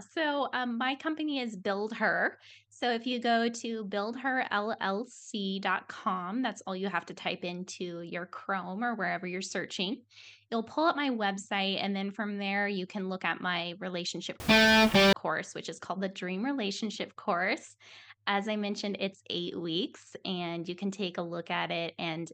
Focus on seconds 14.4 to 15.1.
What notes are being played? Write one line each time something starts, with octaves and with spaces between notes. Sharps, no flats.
A3
G3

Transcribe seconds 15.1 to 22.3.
course, which is called the Dream Relationship Course. As I mentioned, it's eight weeks, and you can take a look at it and